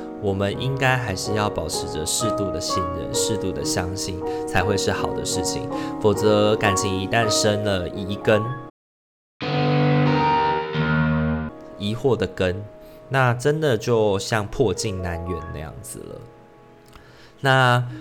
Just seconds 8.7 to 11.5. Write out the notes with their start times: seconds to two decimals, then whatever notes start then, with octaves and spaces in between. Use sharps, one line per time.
9.42 D3 B3
10.06 G4 A#4
10.74 D#2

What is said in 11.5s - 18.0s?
疑惑的根，那真的就像破镜难圆那样子了。那